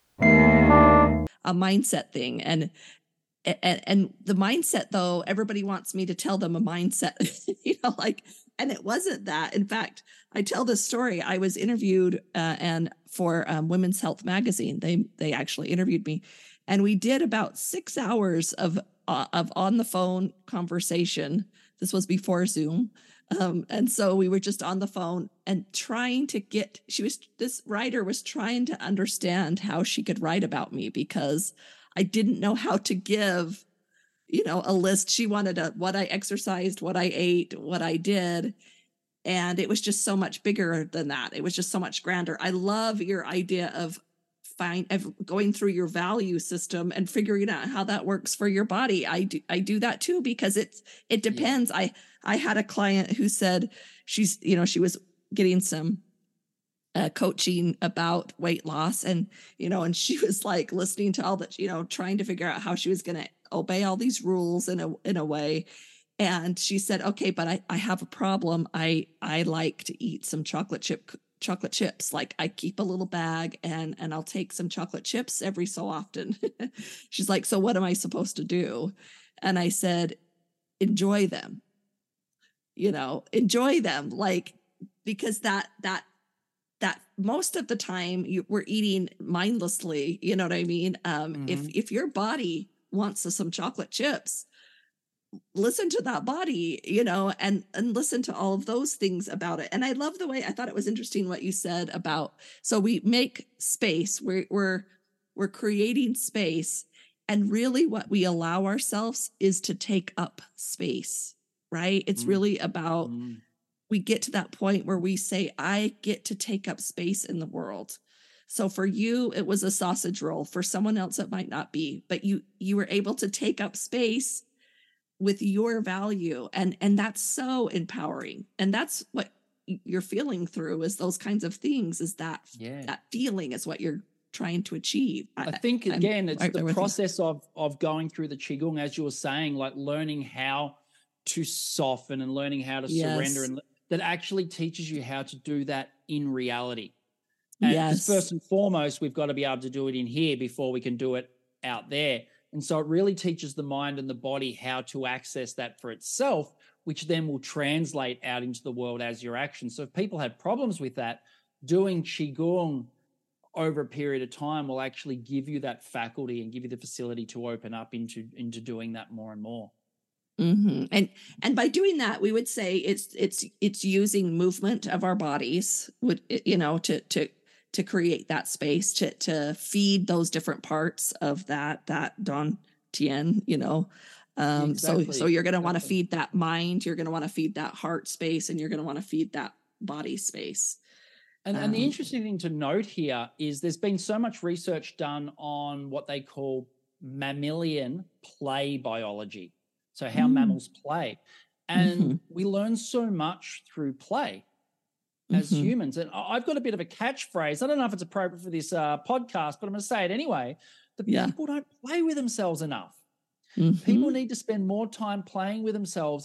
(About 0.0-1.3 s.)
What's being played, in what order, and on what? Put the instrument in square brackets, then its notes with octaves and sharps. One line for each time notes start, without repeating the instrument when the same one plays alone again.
[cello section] D#2 [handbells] A3 B3 C7
[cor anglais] D4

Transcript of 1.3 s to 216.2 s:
a mindset thing and and, and the mindset though everybody wants me to tell them a mindset you know like and it wasn't that. In fact i tell this story. I was interviewed uh, and for um, women's health magazine. They they actually interviewed me. And we did about six hours of uh, of on the phone conversation. This was before zoom. Um, and so we were just on the phone and trying to get she was this writer was trying to understand how she could write about me because I didn't know how to give, you know, a list. She wanted a what I exercised, what I ate, what I did. And it was just so much bigger than that. It was just so much grander. I love your idea of find of going through your value system and figuring out how that works for your body. I do I do that too because it's it depends. I I had a client who said she's, you know, she was getting some uh, coaching about weight loss. And you know and she was like listening to all that you know trying to figure out how she was going to obey all these rules in a in a way. And she said okay but i i have a problem. I i like to eat some chocolate chip chocolate chips. Like i keep a little bag and and i'll take some chocolate chips every so often. She's like so what am i supposed to do? And i said enjoy them. You know enjoy them. Like because that that that most of the time you, we're eating mindlessly you know what i mean um if if your body wants some chocolate chips listen to that body you know and and listen to all of those things about it and i love the way i thought it was interesting what you said about so we make space we're we're we're creating space and really what we allow ourselves is to take up space right it's Mm. really about Mm. We get to that point where we say, I get to take up space in the world. So for you, it was a sausage roll. For someone else, it might not be, but you, you were able to take up space with your value. And, and that's so empowering. And that's what you're feeling through is those kinds of things is that, Yeah. that feeling is what you're trying to achieve. I think I'm again, it's right the with you. process of of going through the qigong, as you were saying, like learning how to soften and learning how to Yes. surrender, and that actually teaches you how to do that in reality. And Yes. first and foremost, we've got to be able to do it in here before we can do it out there. And so it really teaches the mind and the body how to access that for itself, which then will translate out into the world as your action. So if people have problems with that, doing qigong over a period of time will actually give you that faculty and give you the facility to open up into into doing that more and more. Hmm And and by doing that, we would say it's it's it's using movement of our bodies, would you know, to to to create that space to to feed those different parts of that that Dan Tien, you know. Um, Exactly, so so you're going to want to exactly. feed that mind, you're going to want to feed that heart space, and you're going to want to feed that body space. And, and the Um, interesting thing to note here is there's been so much research done on what they call mammalian play biology. So, how Mm. mammals play. And Mhm. we learn so much through play as Mhm. humans. And I've got a bit of a catchphrase. I don't know if it's appropriate for this uh, podcast, but I'm going to say it anyway. The Yeah. people don't play with themselves enough. Mhm. People need to spend more time playing with themselves.